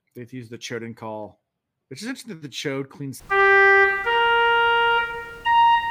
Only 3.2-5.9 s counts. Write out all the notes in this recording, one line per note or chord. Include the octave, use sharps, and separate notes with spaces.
G4
A#4
A#5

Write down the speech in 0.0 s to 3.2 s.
they've used the Choedan Kal, which is interesting that the Chode cleans